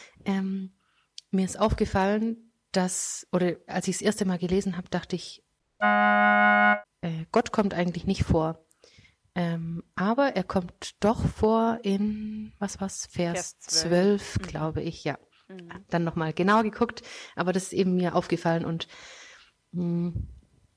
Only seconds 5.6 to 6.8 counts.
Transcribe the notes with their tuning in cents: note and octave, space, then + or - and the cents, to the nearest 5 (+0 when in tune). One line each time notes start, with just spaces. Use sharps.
G#3 +0 F#5 -30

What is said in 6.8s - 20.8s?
äh, Gott kommt eigentlich nicht vor. Ähm, aber er kommt doch vor in, was war's, Vers, Vers 12, 12 mhm. glaube ich, ja. Mhm. Dann nochmal genauer geguckt, aber das ist eben mir aufgefallen und mh, hm,